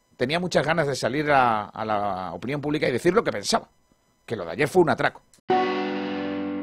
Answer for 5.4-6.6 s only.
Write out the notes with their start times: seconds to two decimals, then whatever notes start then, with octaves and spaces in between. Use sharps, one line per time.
5.50 B3 D4 F#4